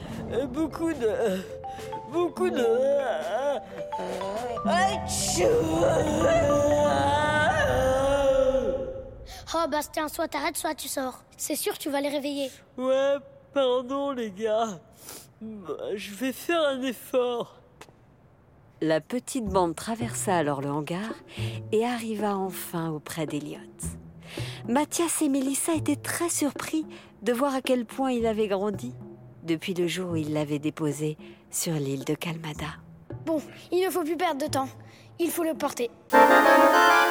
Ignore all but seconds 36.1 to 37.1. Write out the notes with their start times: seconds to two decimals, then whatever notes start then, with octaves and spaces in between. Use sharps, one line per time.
36.13 A3 C4 D4 A#4 C5 A5
36.30 D4 F4 G#4 C5 A5 A#5
36.44 E4 C#5 D#5 G#5 A5
36.57 C#4 D#4
36.73 F4 A4 F#6 G6
36.90 F5 G#5 B5 D6 F#6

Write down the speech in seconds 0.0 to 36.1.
beaucoup de, beaucoup de. euh, Oh, Bastien, soit t'arrêtes, soit tu sors. C'est sûr, tu vas les réveiller. Ouais, pardon les gars. Bah, Je vais faire un effort. La petite bande traversa alors le hangar et arriva enfin auprès d'Eliott. Mathias et Mélissa étaient très surpris de voir à quel point il avait grandi depuis le jour où il l'avait déposé sur l'île de Calmada. Bon, il ne faut plus perdre de temps. Il faut le porter.